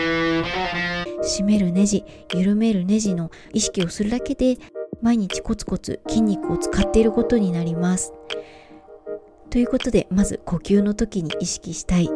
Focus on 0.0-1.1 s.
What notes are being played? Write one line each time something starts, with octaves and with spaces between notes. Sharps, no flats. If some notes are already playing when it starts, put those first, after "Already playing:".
Already playing: E3
F3
F#3
F3
F3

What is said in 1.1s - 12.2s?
締めるネジ緩めるネジの意識をするだけで毎日コツコツ筋肉を使っていることになります。ということでまず呼吸の時に意識したい。